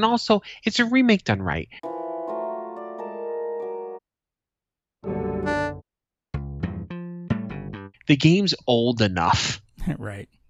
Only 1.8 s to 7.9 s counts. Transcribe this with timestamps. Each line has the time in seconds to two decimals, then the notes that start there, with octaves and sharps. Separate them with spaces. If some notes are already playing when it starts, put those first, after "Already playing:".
1.83 E3 F3
2.27 F#3 A3 F4
2.76 D5
2.98 G#3 A#4 D#5 A5
3.60 F#3 D6
5.04 F#1 B1 D3 F#3 G3 A4
5.46 D4
6.34 C#2
6.63 E2 G2 A#2 F3
6.90 F3
7.30 A2 G3 A3
7.49 G1 C#3
7.73 G2